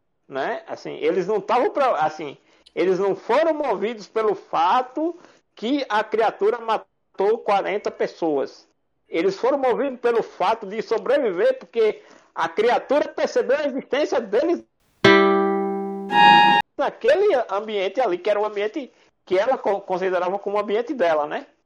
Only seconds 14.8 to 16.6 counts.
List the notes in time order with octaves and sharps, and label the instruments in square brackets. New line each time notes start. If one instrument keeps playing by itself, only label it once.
[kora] G3 E4 G4
[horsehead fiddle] G#5 A#5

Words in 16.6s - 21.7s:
naquele ambiente ali, que era o um ambiente que ela considerava como o ambiente dela, né?